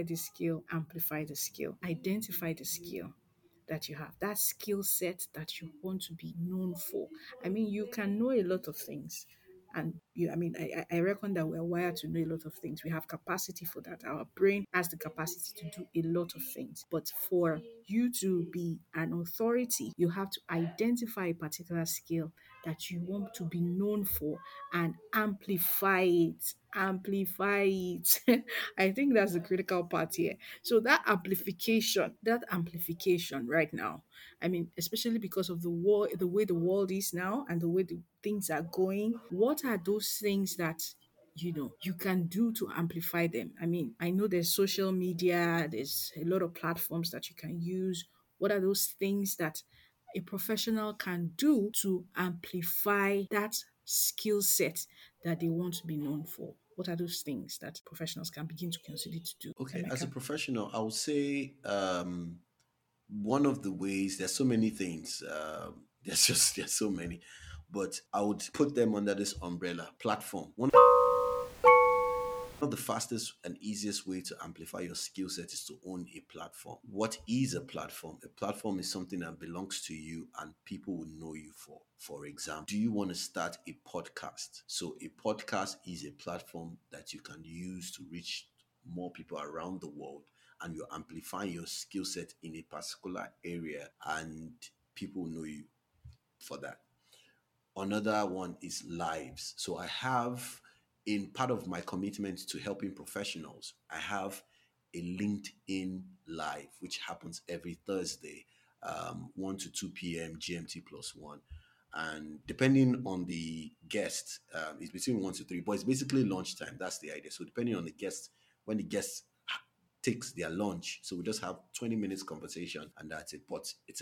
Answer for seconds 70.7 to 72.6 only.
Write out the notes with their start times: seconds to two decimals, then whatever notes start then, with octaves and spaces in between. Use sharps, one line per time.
70.74 B4 C#5 A#5 C6 C#6 D#6
71.64 B4 A5 C#6 C#7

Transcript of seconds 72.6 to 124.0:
of the fastest and easiest way to amplify your skill set is to own a platform. What is a platform? A platform is something that belongs to you and people will know you for for example. Do you want to start a podcast? So a podcast is a platform that you can use to reach more people around the world and you're amplifying your skill set in a particular area and people know you for that. Another one is lives. So I have in part of my commitment to helping professionals, I have a LinkedIn live, which happens every Thursday, um, 1 to 2 p.m. GMT plus one. And depending on the guest, um, it's between 1 to 3, but it's basically lunchtime. That's the idea. So depending on the guest, when the guest takes their lunch. So we just have 20 minutes conversation and that's it. But it's,